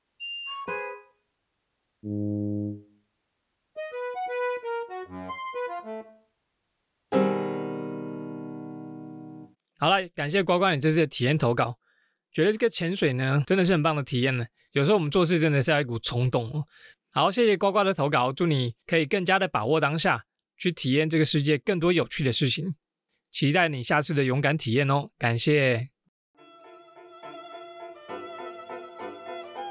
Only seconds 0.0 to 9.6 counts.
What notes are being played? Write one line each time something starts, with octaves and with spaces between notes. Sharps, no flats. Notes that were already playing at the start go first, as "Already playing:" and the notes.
F7
C#6
G#4 B4 C5 D#7
G#2
D#5
B4
F#5
B4
A#4
F#4
F#2
C6
B4
F4
A3
B2 D#3 G3 C4 G#4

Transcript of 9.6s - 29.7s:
好了，感谢呱呱你这次的体验投稿，觉得这个潜水呢真的是很棒的体验呢。有时候我们做事真的是要一股冲动哦。好，谢谢呱呱的投稿，祝你可以更加的把握当下，去体验这个世界更多有趣的事情。期待你下次的勇敢体验哦，感谢。